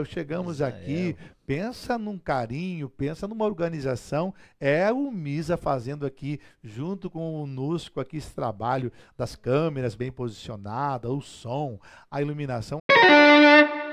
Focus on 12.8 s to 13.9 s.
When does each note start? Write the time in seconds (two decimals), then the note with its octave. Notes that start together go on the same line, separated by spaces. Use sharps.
12.90 C#5
12.96 A#4
13.02 F#4
13.09 D4